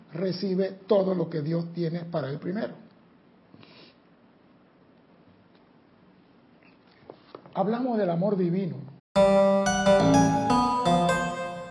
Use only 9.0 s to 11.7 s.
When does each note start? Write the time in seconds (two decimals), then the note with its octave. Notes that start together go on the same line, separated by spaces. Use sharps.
9.16 G3
9.66 F#5
9.86 G3
10.00 A1
10.14 G#5
10.50 B3
10.86 F3
11.09 C5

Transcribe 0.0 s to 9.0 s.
recibe todo lo que Dios tiene para el primero. Hablamos del amor divino